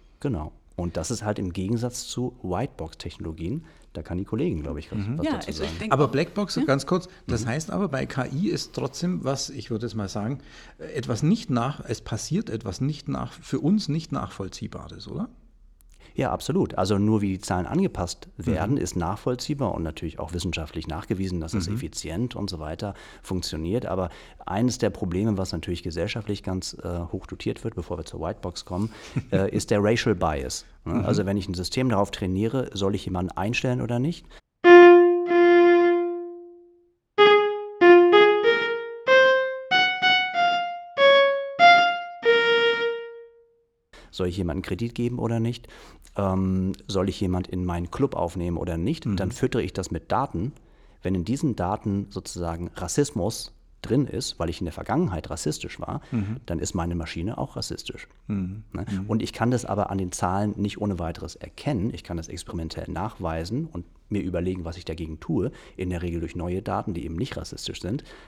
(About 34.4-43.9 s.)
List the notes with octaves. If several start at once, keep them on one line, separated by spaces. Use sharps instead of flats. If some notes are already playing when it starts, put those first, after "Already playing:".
F4
F4
G#4
F4
G#4
A#4
C5
F#5
F#5
F5
C#5
F5
A#4